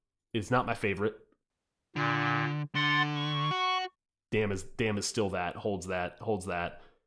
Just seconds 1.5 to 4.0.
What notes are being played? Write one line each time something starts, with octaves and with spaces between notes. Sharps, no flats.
A#2 D3
D3 F#5 C6 A6
C#6
F#4